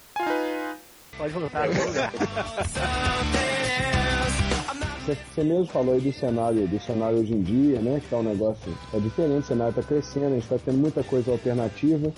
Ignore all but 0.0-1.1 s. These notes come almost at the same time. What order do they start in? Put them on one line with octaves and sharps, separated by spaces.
G#5 F4 F5 D#4 B4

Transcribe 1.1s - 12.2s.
Pode voltar. Você, mesmo falou aí do cenário, do cenário hoje em dia, né? Que tá um negócio é diferente, o cenário tá crescendo, a gente tá tendo muita coisa alternativa.